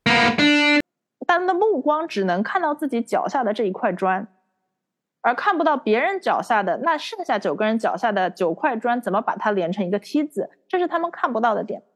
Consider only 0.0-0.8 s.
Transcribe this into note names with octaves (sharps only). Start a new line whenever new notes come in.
A#3 B3
D4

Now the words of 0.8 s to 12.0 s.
他们的目光只能看到自己脚下的这一块砖，而看不到别人脚下的那剩下九个人脚下的九块砖怎么把它连成一个梯子，这是他们看不到的点。